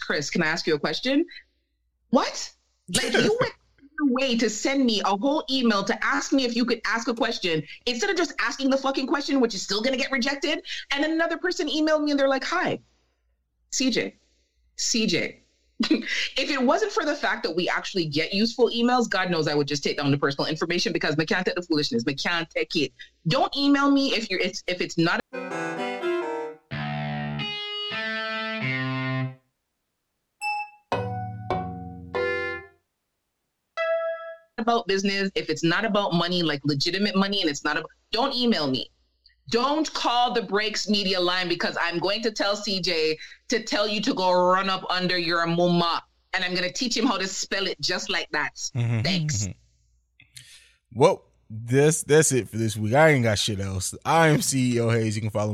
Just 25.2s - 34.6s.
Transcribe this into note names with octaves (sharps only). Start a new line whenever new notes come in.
F#3 C4 B4
D3 E3 B3 G4 B4 C5
G3 B3
E4 F4
D#3 D4 E4
D2
G#4
A3
C3
G#5 E7
F#2 A2 B4 F#5 B5
F2 D#3 F#4
F4 G4 B4
E5 G#6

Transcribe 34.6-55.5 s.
about business, if it's not about money, like legitimate money, and it's not about don't email me. Don't call the breaks media line because I'm going to tell CJ to tell you to go run up under your mama. And I'm gonna teach him how to spell it just like that. Mm-hmm. Thanks. Well, this that's it for this week. I ain't got shit else. I am CEO Haize. You can follow